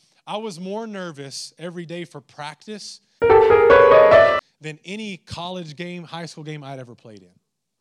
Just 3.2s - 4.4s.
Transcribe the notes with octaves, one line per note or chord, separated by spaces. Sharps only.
A#4
G4 A4
G#4 A#4
B4 C#5
C#5 D#5
D5 E5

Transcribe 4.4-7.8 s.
than any college game, high school game I'd ever played in.